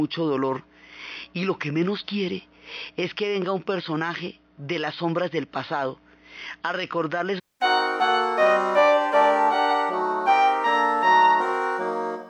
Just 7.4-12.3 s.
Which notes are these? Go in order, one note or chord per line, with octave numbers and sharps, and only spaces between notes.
C4 D#4 F#4 A#4 F#5
A#3 F#4 A4 F#5
G3 C4 F#4 D#5
D4 G4 C5 D5
A3 D4 G4 A#4 D5
D4 G4 A#4 F#5
F#3 A3 D#4 F#4
C4 D#4 G4 A#4 G5
A#3 D4 A4 A#5
F#3 A3 D#4 F#4 A#5
C4 F#4 A#4
F#3 A#3 D#4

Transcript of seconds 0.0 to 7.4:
mucho dolor, y lo que menos quiere es que venga un personaje de las sombras del pasado, a recordarles